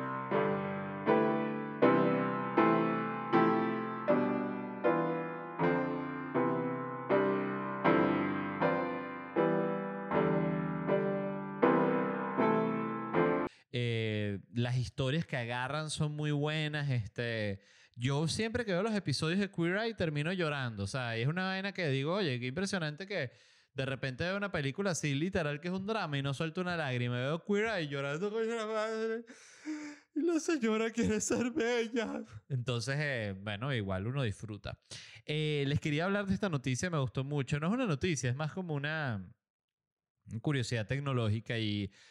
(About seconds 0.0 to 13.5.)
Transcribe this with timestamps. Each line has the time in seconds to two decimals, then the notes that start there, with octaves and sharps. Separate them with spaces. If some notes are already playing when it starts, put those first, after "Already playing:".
Already playing: C2 C3 G3
0.31 G2 D3 G3
1.06 D3 A3 E4 G4 B4
1.82 C3 E3 G3 B3 D4
2.57 C3 E3 A3 C4
3.33 C3 F3 A3 E4 G4
4.08 B2 G3 D4
4.84 E3 B3 D4 F4
5.59 F2 D3 F3 C4
6.35 C3 E3 B3
7.10 C2 C3 G3 D4
7.85 G2 D3 F3 C4 E4
8.60 F3 C4 F4 B4 D5
9.36 E3 G3 B3
10.11 E2 D3 G3
10.87 D3 G3 D4
11.62 C2 C3 E3 G3 B3
12.38 C3 E3 A3 E4 A4
13.13 D2 D3 F3 A3 C4